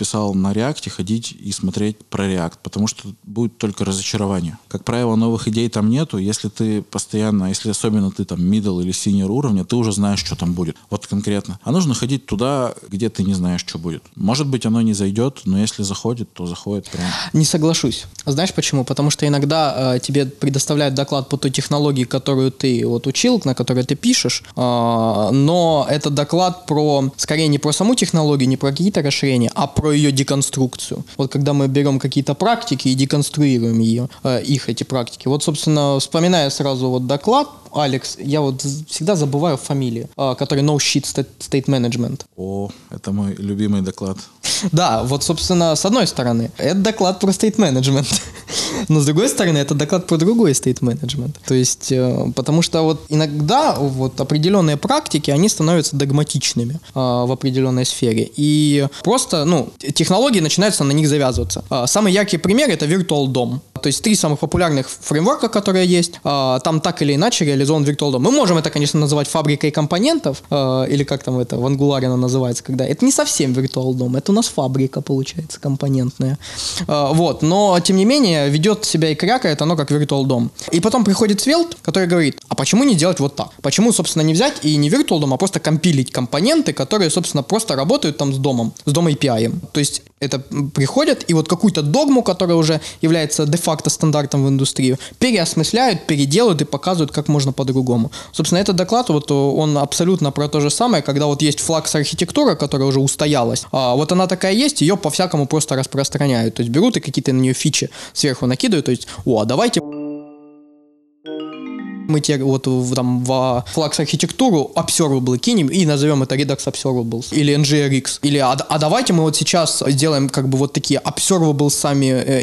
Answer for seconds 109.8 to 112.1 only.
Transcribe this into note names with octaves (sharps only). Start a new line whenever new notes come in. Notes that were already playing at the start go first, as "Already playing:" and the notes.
Already playing: D3
D4
D#3 F#4
D#4
C4
A3
G3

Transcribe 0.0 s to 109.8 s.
писал на реакте, ходить и смотреть про реакт, потому что будет только разочарование. Как правило, новых идей там нету, если ты постоянно, если особенно ты там middle или senior уровня, ты уже знаешь, что там будет. Вот конкретно. А нужно ходить туда, где ты не знаешь, что будет. Может быть, оно не зайдет, но если заходит, то заходит прям. Не соглашусь. Знаешь почему? Потому что иногда э, тебе предоставляют доклад по той технологии, которую ты вот учил, на которой ты пишешь, э, но это доклад про, скорее не про саму технологию, не про какие-то расширения, а про ее деконструкцию. Вот когда мы берем какие-то практики и деконструируем ее, э, их эти практики. Вот, собственно, вспоминая сразу вот доклад, Алекс, я вот всегда забываю фамилию, э, который No Shit State Management. О, это мой любимый доклад. Да, вот, собственно, с одной стороны, это доклад про стейт-менеджмент. Но с другой стороны, это доклад про другой стейт-менеджмент. То есть, э, потому что вот иногда вот определенные практики, они становятся догматичными э, в определенной сфере. И просто, ну, технологии начинаются на них завязываться. Э, Самый яркий пример это Virtual DOM. То есть три самых популярных фреймворка, которые есть, там так или иначе реализован Virtual DOM. Мы можем это, конечно, называть фабрикой компонентов, или как там это в Angular оно называется, когда это не совсем Virtual DOM, это у нас фабрика, получается, компонентная. Э, Вот, но, тем не менее, ведет себя и крякает оно как Virtual DOM. И потом приходит Svelte, который говорит, а почему не делать вот так? Почему, собственно, не взять и не Virtual DOM, а просто компилить компоненты, которые, собственно, просто работают там с домом, с дом API. То есть это приходят и вот какую-то догму, которая уже является де-факто стандартом в индустрию, переосмысляют, переделают и показывают, как можно по-другому. Собственно, этот доклад, вот он абсолютно про то же самое, когда вот есть флакс архитектура, которая уже устоялась, а вот она такая есть, ее по-всякому просто распространяют. То есть берут и какие-то на нее фичи сверху накидывают, то есть, о, а давайте